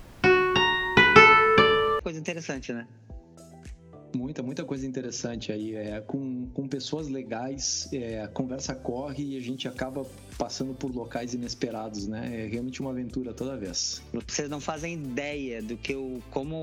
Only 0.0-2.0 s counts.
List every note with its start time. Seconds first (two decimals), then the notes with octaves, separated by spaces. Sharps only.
0.24 F#4
0.56 A#5
0.97 B4
1.16 A4
1.58 D5